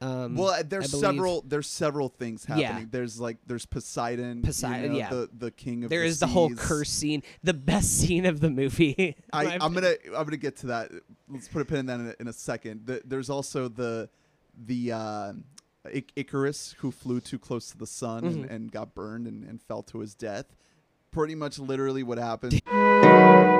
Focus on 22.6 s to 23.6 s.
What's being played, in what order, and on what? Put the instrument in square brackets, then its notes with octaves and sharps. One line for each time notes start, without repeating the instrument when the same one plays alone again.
[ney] G#3 [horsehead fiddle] B4
[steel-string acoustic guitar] D#3 [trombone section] F#3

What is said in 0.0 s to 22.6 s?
Um, Well, uh, there's several. There's several things Yeah. happening. There's like there's Poseidon. you Poseidon, know, yeah. the the king of. There the is the whole curse scene, the best scene of the movie. I, I'm gonna I'm gonna get to that. Let's put a pin in that in a, in a second. The, there's also the the uh, I- Icarus who flew too close to the sun and, Mhm. and got burned and, and fell to his death. Pretty much literally what happened.